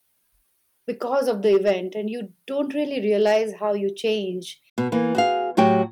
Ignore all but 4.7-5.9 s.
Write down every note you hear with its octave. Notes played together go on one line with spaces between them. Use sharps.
B2
E3 A#3
F#4 G#4 F5
A2 F#3 F#4 G4 C#5 G5